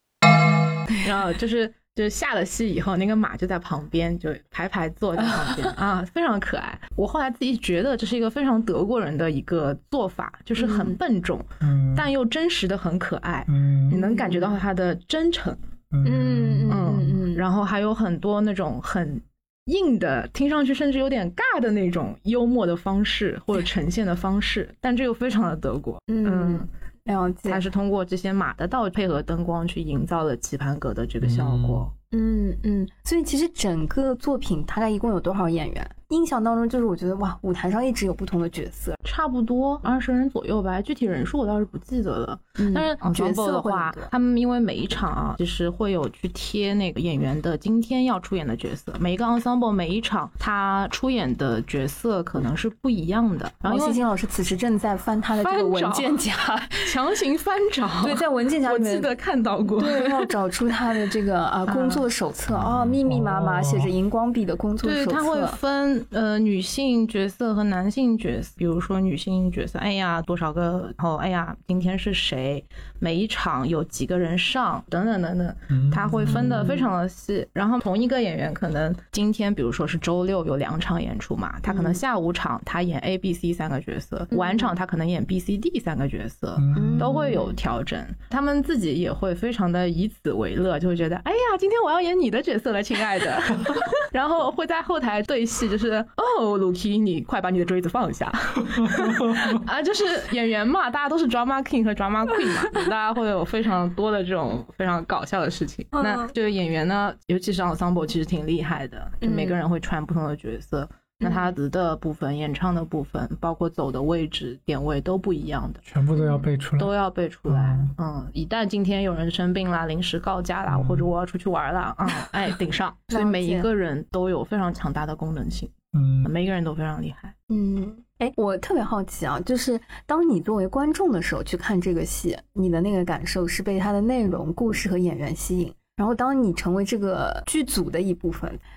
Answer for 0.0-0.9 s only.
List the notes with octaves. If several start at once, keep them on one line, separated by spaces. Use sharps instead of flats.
D#3 G#3 E5 F5 G#5 D6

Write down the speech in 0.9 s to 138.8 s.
然后就是就是下了戏以后，那个马就在旁边，就排排坐在旁边 啊，非常可爱。我后来自己觉得这是一个非常德国人的一个做法，就是很笨重，嗯，但又真实的很可爱。嗯你能感觉到他的真诚，嗯嗯嗯嗯，然后还有很多那种很硬的，听上去甚至有点尬的那种幽默的方式或者呈现的方式，但这又非常的德国。嗯了解它。是通过这些马的道配合灯光去营造了棋盘格的这个效果。嗯嗯，所以其实整个作品大概一共有多少演员？印象当中就是我觉得哇，舞台上一直有不同的角色，差不多二十人左右吧，具体人数我倒是不记得了。嗯但是角色的话他们因为每一场啊，其实会有去贴那个演员的今天要出演的角色，每一个 ensemble 每一场他出演的角色可能是不一样的。然后因为王欣欣老师此时正在翻他的这个文件夹，强行翻找， 对，在文件夹里面我记得看到过。对，要找出他的这个啊 工作手册啊，密密麻麻写着荧光笔的工作对，手它会册。分呃女性角色和男性角色，比如说女性角色，哎呀多少个，然后哎呀今天是谁，每一场有几个人上，等等等等，他会分的非常的细。然后同一个演员可能今天比如说是周六有两场演出嘛，他可能下午场他演 A、B、C 三个角色，晚场他可能演 B、C、D 三个角色。嗯都会有调整，他们自己也会非常的以此为乐，就会觉得，哎呀，今天我要演你的角色了，亲爱的，然后会在后台对戏，就是哦，鲁基，你快把你的锥子放下 啊，就是演员嘛，大家都是 drama king 和 drama queen 嘛， 大家会有非常多的这种非常搞笑的事情。嗯那这个演员呢，尤其是 ensemble，其实挺厉害的，就每个人会穿不同的角色。那他词的部分、演唱的部分，包括走的位置、点位都不一样的。全部都要背出来。都要背出来。嗯，一旦今天有人生病啦、临时告假啦，或者我要出去玩啦，啊、哎，顶上。所以每一个人都有非常强大的功能性，嗯每个人都非常厉害。嗯，哎，我特别好奇啊，就是当你作为观众的时候去看这个戏，你的那个感受是被它的内容、故事和演员吸引，然后当你成为这个剧组的一部分，